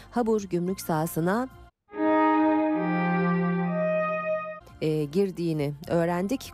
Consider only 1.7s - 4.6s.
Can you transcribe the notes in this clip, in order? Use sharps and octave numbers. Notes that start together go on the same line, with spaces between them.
D#4 G#4
F3 G4
D#5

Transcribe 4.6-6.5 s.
e, girdiğini öğrendik.